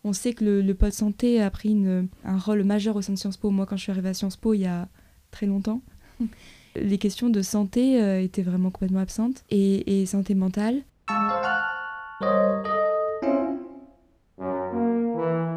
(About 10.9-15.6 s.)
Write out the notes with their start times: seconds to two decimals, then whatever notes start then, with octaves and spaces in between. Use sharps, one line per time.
11.08 G#3 F5 A5 C#6 E6
11.29 C5 F5
11.43 F#5 A5 C#6 F6 F#6
12.21 G3 A#4 C5 C#5 D#5
12.64 A4 D#5
13.22 C4 C#4 E4 F4 E5
14.39 F#2
14.72 A#3
15.14 E3